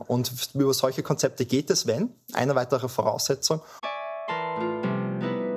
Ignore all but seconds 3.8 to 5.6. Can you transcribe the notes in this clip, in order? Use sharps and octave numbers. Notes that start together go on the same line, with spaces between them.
D5 E5 G#5 C#6
E3 A#4 A5 B5 C6
A2 F4
C3 F3 G3 C#4
B3 D#4 E4 B4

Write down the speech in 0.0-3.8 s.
Und über solche Konzepte geht es, wenn, eine weitere Voraussetzung,